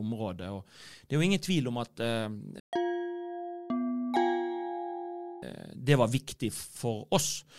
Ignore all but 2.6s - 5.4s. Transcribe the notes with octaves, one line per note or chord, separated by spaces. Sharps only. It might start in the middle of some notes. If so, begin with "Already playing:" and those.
F4 F5
B3
F4 F5 G5 G#5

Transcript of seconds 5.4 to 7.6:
det var viktig for oss,